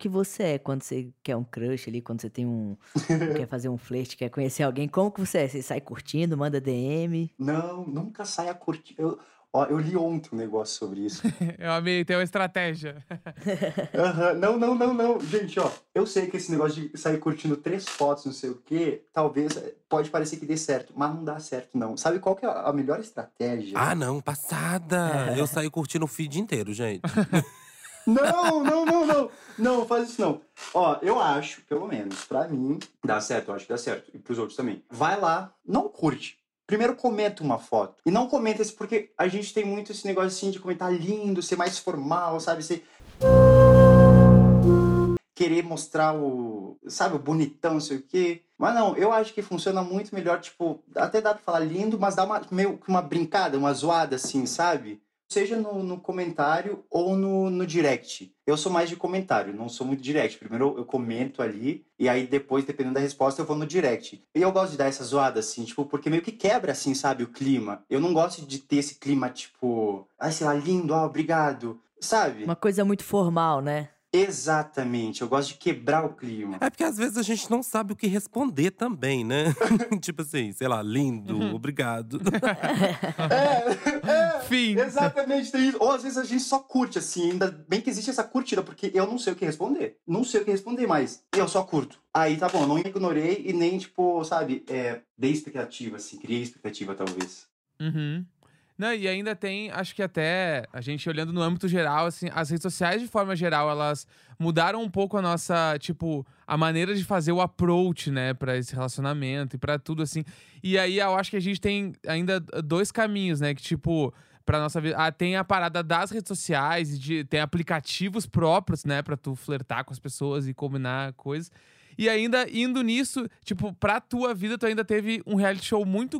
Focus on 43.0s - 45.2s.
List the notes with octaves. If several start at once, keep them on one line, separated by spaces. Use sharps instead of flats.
B1 F#2 C5
F4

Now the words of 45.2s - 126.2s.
querer mostrar o, sabe, o bonitão, não sei o quê. Mas não, eu acho que funciona muito melhor, tipo, até dá pra falar lindo, mas dá uma, meio que uma brincada, uma zoada assim, sabe? Seja no, no comentário ou no, no, direct. Eu sou mais de comentário, não sou muito direct. Primeiro eu, comento ali, e aí depois, dependendo da resposta, eu vou no direct. E eu gosto de dar essa zoada, assim, tipo, porque meio que quebra, assim, sabe, o clima. Eu não gosto de ter esse clima, tipo, ai, sei lá, lindo, ah, obrigado, sabe? Uma coisa muito formal, né? Exatamente, eu gosto de quebrar o clima. É porque às vezes a gente não sabe o que responder também, né? tipo assim, sei lá, lindo, uhum. obrigado. é, é, Fim. Exatamente, tem isso. Ou às vezes a gente só curte, assim, ainda bem que existe essa curtida, porque eu não sei o que responder. Não sei o que responder, mas eu só curto. Aí tá bom, não ignorei e nem, tipo, sabe, é, dei expectativa, assim, criei expectativa, talvez. Uhum. Não, e ainda tem, acho que até a gente olhando no âmbito geral, assim, as redes sociais de forma geral, elas mudaram um pouco a nossa, tipo, a maneira de fazer o approach, né, para esse relacionamento e para tudo assim. E aí eu acho que a gente tem ainda dois caminhos, né, que tipo, para nossa vida, ah, tem a parada das redes sociais, de tem aplicativos próprios, né, para tu flertar com as pessoas e combinar coisas. E ainda indo nisso, tipo, pra tua vida, tu ainda teve um reality show muito